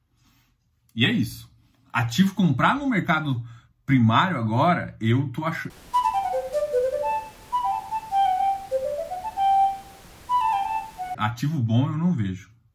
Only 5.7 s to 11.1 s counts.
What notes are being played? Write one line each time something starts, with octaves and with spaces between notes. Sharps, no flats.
B5
A5
G5
F#5
C5
D5
B4
C5
D5
A5
B5
G5
A5
A5
G5
F#5
G5
C5
D5
E5
F#5
A5
G5
B5
A5
G5
A5
F#5